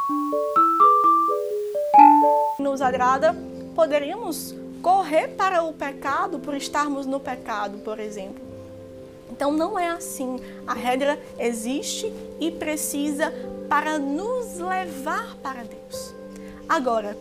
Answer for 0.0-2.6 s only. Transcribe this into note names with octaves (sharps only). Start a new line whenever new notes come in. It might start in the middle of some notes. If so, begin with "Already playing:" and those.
Already playing: C#6
D4
A4 D5
E4 E6
G#4 B4 D6
E4 D6
G#4 B4 D5
G#4
D5
G#5
D4 A5
A4 D5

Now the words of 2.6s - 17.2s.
nos agrada, poderíamos correr para o pecado por estarmos no pecado, por exemplo. Então não é assim. A regra existe e precisa para nos levar para Deus. Agora,